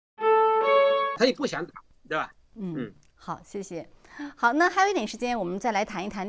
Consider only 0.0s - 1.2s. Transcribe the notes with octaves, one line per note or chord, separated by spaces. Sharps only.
A4
C#5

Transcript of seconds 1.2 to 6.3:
他也不想打，对吧？嗯，好，谢谢。好，那还有一点时间，我们再来谈一谈。